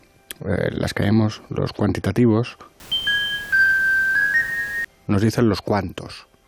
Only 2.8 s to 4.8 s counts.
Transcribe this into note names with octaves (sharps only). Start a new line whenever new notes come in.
G7
G#6
G6
G#6
A#6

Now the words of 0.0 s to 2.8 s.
eh, las que vemos, los cuantitativos,